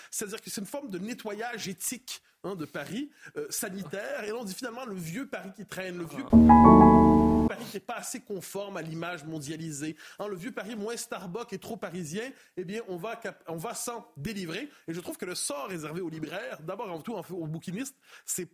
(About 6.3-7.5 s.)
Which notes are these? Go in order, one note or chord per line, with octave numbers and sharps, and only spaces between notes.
D#2
G#5 B5
D#3 F#3 A3 A5 C#6
G#5 B5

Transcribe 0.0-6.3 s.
C'est-à-dire que c'est une forme de nettoyage éthique hein, de Paris, euh, sanitaire. Et là, on dit finalement le vieux Paris qui traîne, le vieux ah.